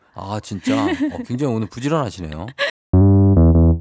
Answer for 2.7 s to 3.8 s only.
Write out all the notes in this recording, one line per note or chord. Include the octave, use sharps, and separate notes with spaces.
F#2
G2
E2
E2